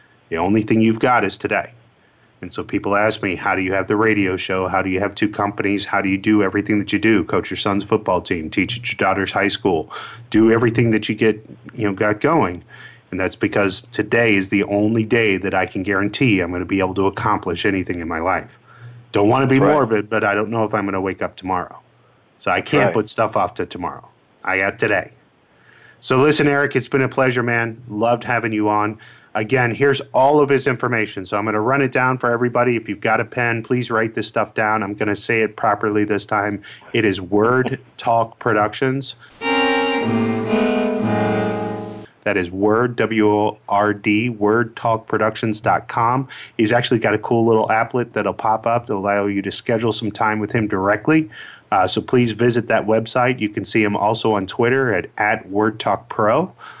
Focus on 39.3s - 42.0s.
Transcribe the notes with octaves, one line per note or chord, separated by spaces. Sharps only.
C4 C#4 A#4
A2 C3 A#3
G#3 A3 B3
F#2 A2 G#3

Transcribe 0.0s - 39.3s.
The only thing you've got is today. And so people ask me, how do you have the radio show? How do you have two companies? How do you do everything that you do? Coach your son's football team, teach at your daughter's high school, do everything that you get, you know, got going. And that's because today is the only day that I can guarantee I'm going to be able to accomplish anything in my life. Don't want to be right. morbid, but I don't know if I'm going to wake up tomorrow. So I can't right. put stuff off to tomorrow. I got today. So listen, Eric, it's been a pleasure, man. Loved having you on. Again, here's all of his information. So I'm going to run it down for everybody. If you've got a pen, please write this stuff down. I'm going to say it properly this time. It is Word Talk Productions.